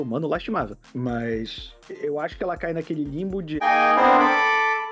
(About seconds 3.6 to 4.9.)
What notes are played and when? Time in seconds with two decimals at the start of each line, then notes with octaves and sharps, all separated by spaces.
3.61 A#3 D#4 G#4 D#5 G5 G#5
3.97 B3 C4 D4 E4 A#4 C5
4.20 A4 B5 D6